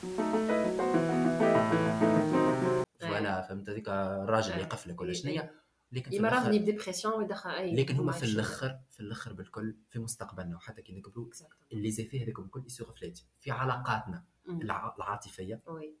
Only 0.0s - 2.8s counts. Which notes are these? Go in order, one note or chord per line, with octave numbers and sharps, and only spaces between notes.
F#3
A3 D#4 A4
A3
E4 B4 D#5
F#3
B3 F#4 C5
E3
B3 F#4
E3
A3 E4 G4 D#5
A2
E3 A3
A2
E3 A3 D#4
D#3
F#3 C4 D#4
C3
F#3 C4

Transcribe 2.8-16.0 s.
voilà فهمت؟ هذيك الراجل اللي يقفلك ولا شنيا. لكن راهني ب dépression ويدخل أي لكن هما في الآخر في الأخر بالكل في مستقبلنا وحتى كي نكبروا اللي زي فيه هذاك الكل يسوق فلات في علاقاتنا الع- العاطفية